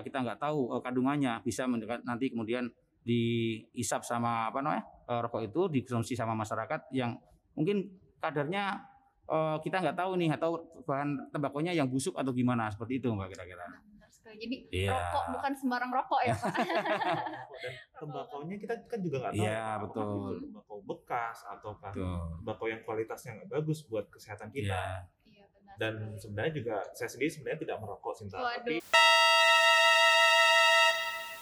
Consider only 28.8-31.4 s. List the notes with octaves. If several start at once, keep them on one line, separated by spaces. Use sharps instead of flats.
E5 A#5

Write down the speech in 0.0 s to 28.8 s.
kita nggak tahu eh, kandungannya bisa nanti kemudian diisap sama apa namanya eh, rokok itu dikonsumsi sama masyarakat yang mungkin kadarnya eh, kita nggak tahu nih atau bahan tembakonya yang busuk atau gimana seperti itu Mbak kira-kira. Sekali. Jadi Iya. rokok bukan sembarang rokok ya Pak. dan tembakaunya kita kan juga nggak tahu Iya, apakah betul. itu tembakau bekas ataukah Tuh. tembakau yang kualitasnya nggak bagus buat kesehatan kita Iya. Iya benar. dan sekali. sebenarnya juga saya sendiri sebenarnya tidak merokok Sinta tapi